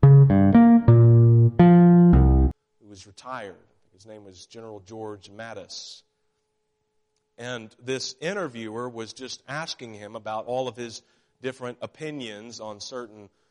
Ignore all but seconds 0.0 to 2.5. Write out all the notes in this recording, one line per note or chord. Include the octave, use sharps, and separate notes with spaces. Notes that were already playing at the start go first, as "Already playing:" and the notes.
C#3
G2
A#3
A#2
F3
C2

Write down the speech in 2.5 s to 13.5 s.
who was retired. His name was General George Mattis. And this interviewer was just asking him about all of his different opinions on certain